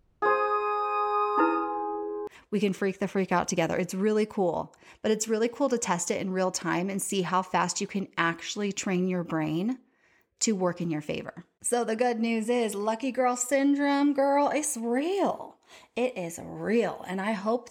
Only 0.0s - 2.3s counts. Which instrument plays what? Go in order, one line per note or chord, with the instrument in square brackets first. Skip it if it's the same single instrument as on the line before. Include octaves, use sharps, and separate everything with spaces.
[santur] G#4 C5 [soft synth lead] D#6
[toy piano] D#4 E4 B4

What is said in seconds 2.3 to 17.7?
We can freak the freak out together. It's really cool, but it's really cool to test it in real time and see how fast you can actually train your brain to work in your favor. So the good news is lucky girl syndrome, girl, it's real. It is real. And I hope